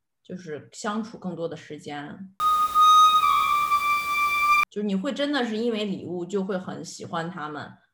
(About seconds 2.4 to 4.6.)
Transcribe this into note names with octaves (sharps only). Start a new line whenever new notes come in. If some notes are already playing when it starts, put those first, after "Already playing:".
Already playing: D#6
D#6
D6
C#6
D6
D6